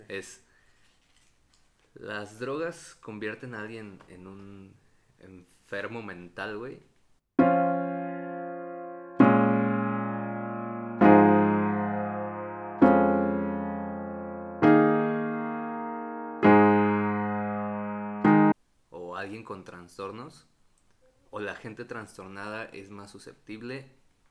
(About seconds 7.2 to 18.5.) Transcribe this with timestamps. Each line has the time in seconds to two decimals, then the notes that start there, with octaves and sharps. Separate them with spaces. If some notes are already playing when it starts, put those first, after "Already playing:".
7.39 F3 C#4 F4
9.20 A#2 G#3 C#4
11.01 G#2 F3 G#3 D#4 G#4
12.82 F2 F3 G#3 C#4
14.62 D#3 A#3 D#4 G#4
16.43 G#2 G#3 D#4 G#4
18.24 D#3 G#3 D#4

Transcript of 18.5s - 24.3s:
¿O alguien con trastornos? ¿O la gente trastornada es más susceptible